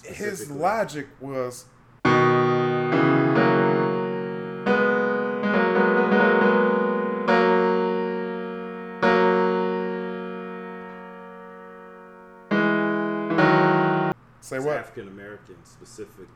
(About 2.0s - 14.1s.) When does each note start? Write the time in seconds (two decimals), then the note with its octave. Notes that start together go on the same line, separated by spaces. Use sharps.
2.05 B2 D#3
2.92 C#3 E3
3.35 F#3 A#3
4.66 G#3 B3
5.43 G#3
5.53 F#3 A#3
5.75 G#3 B3
5.97 B3
6.05 A#3
6.11 G#3 B3
6.19 F#3 A#3
6.41 G#3 B3
7.28 F#3 A#3
9.02 F#3 A#3
12.51 E3 G#3
13.30 E3
13.38 D#3 F#3